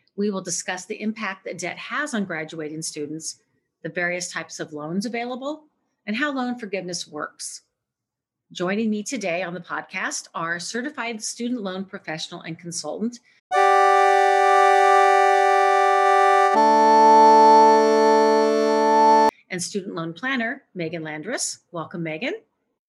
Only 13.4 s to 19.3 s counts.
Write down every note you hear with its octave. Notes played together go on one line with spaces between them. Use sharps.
G4 D5 F#5
A3 D4 A4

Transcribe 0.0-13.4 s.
we will discuss the impact that debt has on graduating students, the various types of loans available, and how loan forgiveness works. Joining me today on the podcast are certified student loan professional and consultant